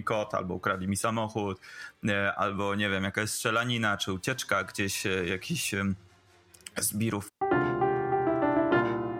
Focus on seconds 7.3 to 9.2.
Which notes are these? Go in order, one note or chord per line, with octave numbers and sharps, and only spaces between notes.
G4
E1 D2 C3 F4
G4
G4
E4
D4
E4
C2 A#2 F4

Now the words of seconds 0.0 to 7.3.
kot, albo ukradli mi samochód, albo nie wiem, jakaś strzelanina, czy ucieczka gdzieś, jakiś zbirów